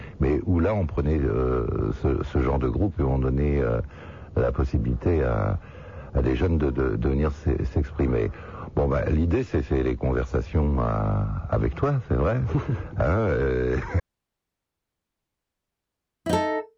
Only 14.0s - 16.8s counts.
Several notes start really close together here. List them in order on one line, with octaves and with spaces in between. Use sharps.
E4 D#4 A4